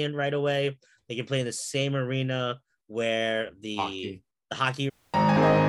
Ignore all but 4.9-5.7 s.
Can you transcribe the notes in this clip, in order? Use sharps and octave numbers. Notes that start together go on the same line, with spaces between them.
G#1 A#5
G#5
G#2 D#3 C4
D#5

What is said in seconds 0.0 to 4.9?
in right away, they can play in the same arena where the hockey, the hockey